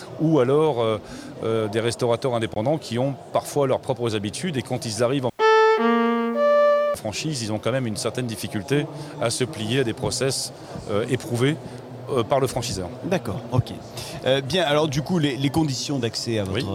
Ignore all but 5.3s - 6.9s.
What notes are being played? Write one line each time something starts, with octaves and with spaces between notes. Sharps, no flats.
A4
A#3
D5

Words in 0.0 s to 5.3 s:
ou alors euh, euh, des restaurateurs indépendants qui ont parfois leurs propres habitudes et quand ils arrivent en